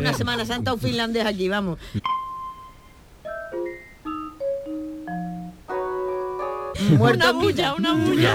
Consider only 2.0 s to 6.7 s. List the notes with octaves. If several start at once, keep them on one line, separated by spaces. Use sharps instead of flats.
C6
D#5 E5 E6 G6
F4 G#4 C5
A#6 C7
D#4 D#6 E6 F7
C#5
D#4
F3
D#4 F#4 B4 C#5
D6
G#4 C#5 D5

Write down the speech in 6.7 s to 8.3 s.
Muerto Una en vida. bulla, una bulla.